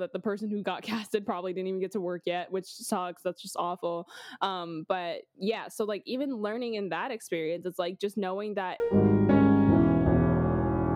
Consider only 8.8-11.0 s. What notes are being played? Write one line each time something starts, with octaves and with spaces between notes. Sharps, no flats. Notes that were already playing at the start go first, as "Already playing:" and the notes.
Already playing: A#4
G#1 G#2 G3
G#1 G#2 G3 C#4 C#5
E1 E2 E3
E1 E2 E3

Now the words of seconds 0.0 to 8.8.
that the person who got casted probably didn't even get to work yet, which sucks. That's just awful. Um, but yeah, so like even learning in that experience, it's like just knowing that